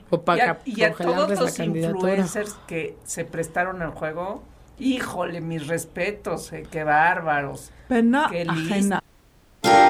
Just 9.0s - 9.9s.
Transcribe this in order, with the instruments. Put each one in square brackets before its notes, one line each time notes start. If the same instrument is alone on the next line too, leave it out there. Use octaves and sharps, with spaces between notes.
[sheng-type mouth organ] D4 A4 F5 [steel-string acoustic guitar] F4 G4 A#4